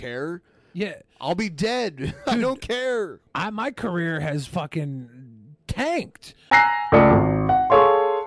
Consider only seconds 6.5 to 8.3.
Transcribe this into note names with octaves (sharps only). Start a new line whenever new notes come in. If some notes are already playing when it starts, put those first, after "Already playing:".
G#5 A#5 E6 F#6 A#6 C7
C#2 A3 A4 D5 D#6 C#7
G#1
F#5
G#4 A4 C#5 F5 C6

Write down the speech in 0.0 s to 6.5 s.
care. Yeah. I'll be dead. I don't care. I my career has fucking tanked.